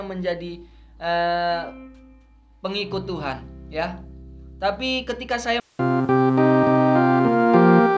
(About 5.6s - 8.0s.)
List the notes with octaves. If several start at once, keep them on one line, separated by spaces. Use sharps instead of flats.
C3 F4
C3 G4
D#4 G4
C3
F4
A#3
F3 G4